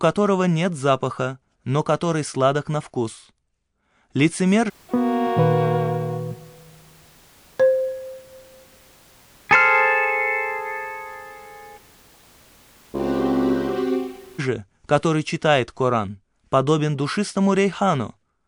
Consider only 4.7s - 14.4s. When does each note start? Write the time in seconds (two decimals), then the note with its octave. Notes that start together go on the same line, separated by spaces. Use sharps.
4.94 A#3 B3 F#4
5.36 A#2 D#3 B4
7.60 C5
9.51 G#4 A4 C5 F6
12.94 C#2 C4 F#4 G4